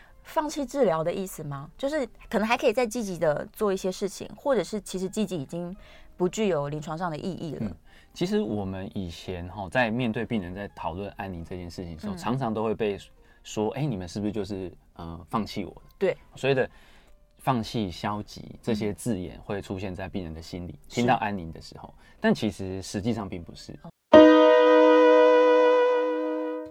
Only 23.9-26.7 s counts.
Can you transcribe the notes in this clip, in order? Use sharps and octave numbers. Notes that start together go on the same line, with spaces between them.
D#4 B4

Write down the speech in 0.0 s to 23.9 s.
放弃治疗的意思吗？就是可能还可以再积极的做一些事情，或者是其实积极已经不具有临床上的意义了。嗯，其实我们以前哈在面对病人在讨论安宁这件事情的时候，嗯、常常都会被说：“哎、欸，你们是不是就是呃放弃我？”对，所以的。放弃、消极这些字眼会出现在病人的心里，听到安宁的时候，但其实实际上并不是。